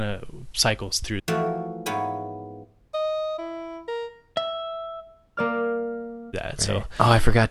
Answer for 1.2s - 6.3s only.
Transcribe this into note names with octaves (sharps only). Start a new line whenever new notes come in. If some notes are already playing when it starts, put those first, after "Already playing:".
E3 F3 A3 A#3 F#4
G#2 A#3 B3 E4 C#5 G#5
D#5
E4
A#4
E5
A#3 D5 F6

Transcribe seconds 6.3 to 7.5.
that. So, oh, I forgot